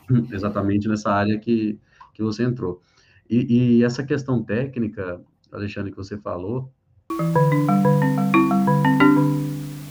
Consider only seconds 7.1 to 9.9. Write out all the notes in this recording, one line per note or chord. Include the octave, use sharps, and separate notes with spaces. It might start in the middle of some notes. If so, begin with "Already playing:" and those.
Already playing: E4
E3
D3
D4
G3
D3
C4
G3
C4 E4
G3
D3
C4
C4 D4 G4
D3